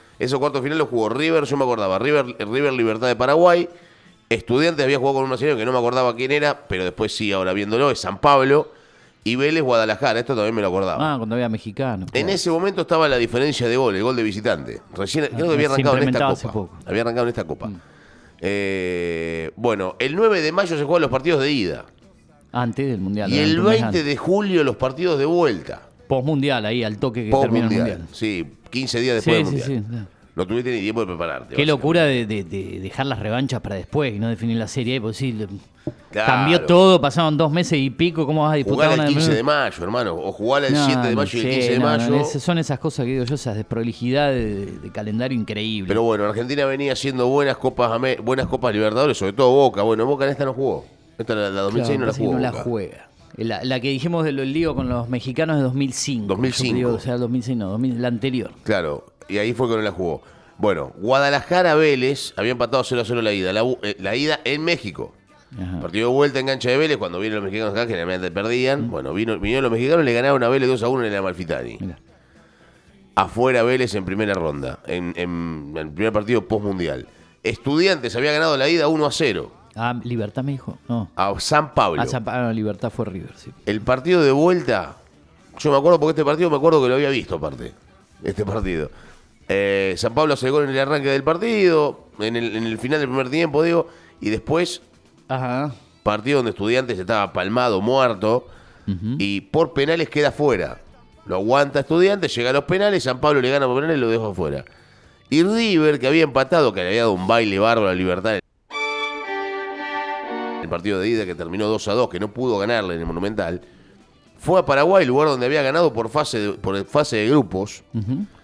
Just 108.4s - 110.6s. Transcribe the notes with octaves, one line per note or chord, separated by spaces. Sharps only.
D4 A4 D6
D4 G4
D4 G4
A#3 D4 F#4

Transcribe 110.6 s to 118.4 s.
el partido de ida, que terminó 2 a 2, que no pudo ganarle en el Monumental, fue a Paraguay, lugar donde había ganado por fase de, por fase de grupos.